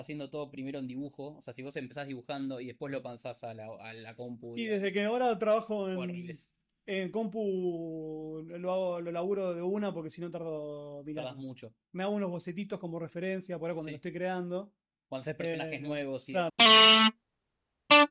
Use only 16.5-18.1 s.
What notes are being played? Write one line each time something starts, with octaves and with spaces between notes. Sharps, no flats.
A#3
A3
D4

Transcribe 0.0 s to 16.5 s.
haciendo todo primero en dibujo. O sea, si vos empezás dibujando y después lo pasás a la, a la compu. Y desde que ahora trabajo en, compu, lo hago, lo laburo de una porque si no tardo mil Tardás años. mucho. Me hago unos bocetitos como referencia por ahí cuando Sí. lo estoy creando. Cuando haces personajes Eh, nuevos y claro.